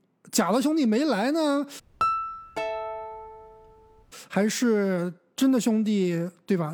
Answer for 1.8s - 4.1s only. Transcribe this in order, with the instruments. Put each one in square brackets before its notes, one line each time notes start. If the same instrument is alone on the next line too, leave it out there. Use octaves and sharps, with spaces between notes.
[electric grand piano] E6
[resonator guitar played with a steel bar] A4 E5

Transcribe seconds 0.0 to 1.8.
假的兄弟没来呢，